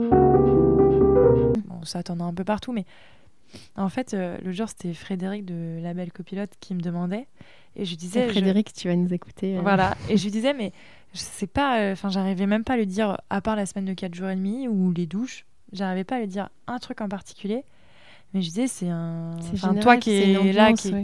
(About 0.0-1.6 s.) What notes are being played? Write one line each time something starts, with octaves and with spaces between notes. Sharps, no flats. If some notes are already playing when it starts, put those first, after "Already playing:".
Already playing: A#3
C#2 F#4
B3 G4
E3
C#2 G4
C#2 G4
B4
B2 A#4